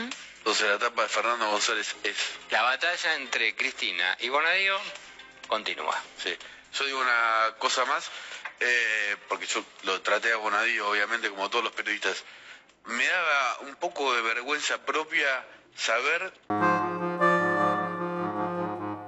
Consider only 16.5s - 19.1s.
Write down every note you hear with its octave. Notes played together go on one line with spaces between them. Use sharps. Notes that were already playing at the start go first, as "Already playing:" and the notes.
Already playing: G#2
F3 C5
F3
F3
F3 D5
G#2
F3
F3
F3
G#2
F3
G#2
G#2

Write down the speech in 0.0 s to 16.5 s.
Entonces la etapa de Fernando González es... La batalla entre Cristina y Bonadío continúa. Sí. Yo digo una cosa más, eh, porque yo lo traté a Bonadío, obviamente, como todos los periodistas. Me daba un poco de vergüenza propia saber,